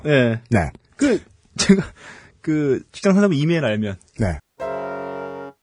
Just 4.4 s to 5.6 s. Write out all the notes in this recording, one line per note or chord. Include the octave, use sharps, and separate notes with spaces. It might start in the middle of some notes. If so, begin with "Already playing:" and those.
F#2 C#3 A#4 C5 E5